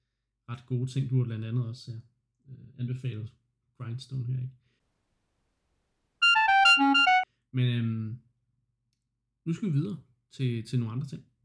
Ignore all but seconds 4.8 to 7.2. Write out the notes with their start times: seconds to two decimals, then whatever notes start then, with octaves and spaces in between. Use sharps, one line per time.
6.22 F6
6.35 A5
6.48 G5
6.65 F6
6.79 C#4
6.94 F6
7.07 F#5